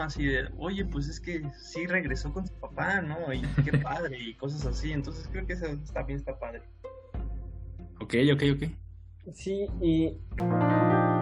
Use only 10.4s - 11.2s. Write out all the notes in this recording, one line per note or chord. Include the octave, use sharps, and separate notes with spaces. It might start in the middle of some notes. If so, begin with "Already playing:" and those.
Already playing: A#2 F3 F4
A#2 D#4
D4
D#4
F3
G4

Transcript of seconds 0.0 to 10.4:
Así de, oye, pues es que sí regresó con su papá, ¿no? Y qué padre, y cosas así. Entonces creo que eso también está padre. Ok, ok, ok. Sí, y